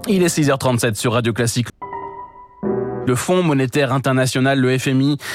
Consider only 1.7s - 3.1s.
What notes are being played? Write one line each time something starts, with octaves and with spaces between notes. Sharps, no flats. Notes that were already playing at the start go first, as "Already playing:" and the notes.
B5
A#5
B5
C2 B2 G3